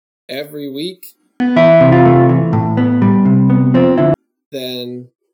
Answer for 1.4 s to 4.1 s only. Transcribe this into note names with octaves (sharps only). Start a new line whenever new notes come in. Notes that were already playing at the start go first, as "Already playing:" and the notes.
Already playing: B3
E3 E4
C3
F4
A3
E3
A2
B3
G3
C3
B3
F3 C4
D3 E4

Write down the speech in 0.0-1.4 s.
every week